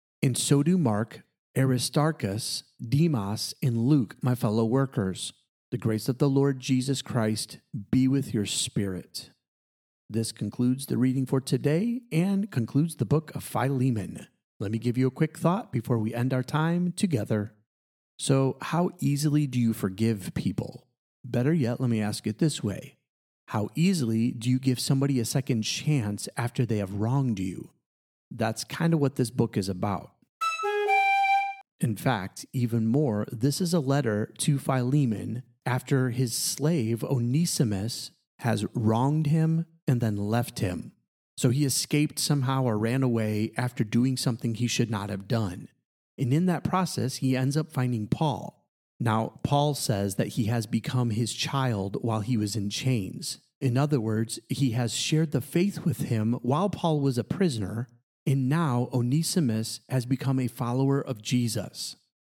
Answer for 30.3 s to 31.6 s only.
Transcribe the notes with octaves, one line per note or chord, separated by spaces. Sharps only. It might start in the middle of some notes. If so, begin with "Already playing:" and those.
E6
G#4
G5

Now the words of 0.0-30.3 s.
And so do Mark, Aristarchus, Demas, and Luke, my fellow workers. The grace of the Lord Jesus Christ be with your spirit. This concludes the reading for today and concludes the book of Philemon. Let me give you a quick thought before we end our time together. So, how easily do you forgive people? Better yet, let me ask it this way How easily do you give somebody a second chance after they have wronged you? That's kind of what this book is about.